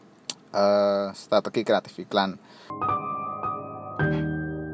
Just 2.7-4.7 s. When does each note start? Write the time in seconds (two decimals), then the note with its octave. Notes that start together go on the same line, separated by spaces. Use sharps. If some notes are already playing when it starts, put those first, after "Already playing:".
Already playing: G#2 C6
2.82 D#6
2.89 D6
3.43 D#6
3.99 D#2 D#3 G3 G6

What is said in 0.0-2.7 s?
uh, strategi kreatif iklan.